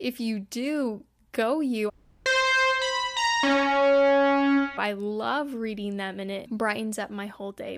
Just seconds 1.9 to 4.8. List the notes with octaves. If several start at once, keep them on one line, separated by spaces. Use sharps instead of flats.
C5
B5
A#5
C#4